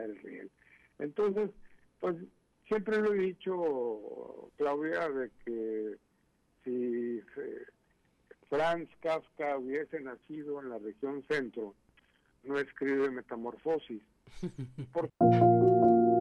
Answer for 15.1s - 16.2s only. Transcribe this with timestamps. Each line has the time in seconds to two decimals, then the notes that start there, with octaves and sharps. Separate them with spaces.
15.21 A#2 F3 A#3 F4
15.41 F4
15.61 F#4
15.82 F4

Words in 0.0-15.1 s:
del Riel. Entonces, pues siempre lo he dicho, Claudia, de que si Franz Kafka hubiese nacido en la región centro, no escribe Metamorfosis. ¿Por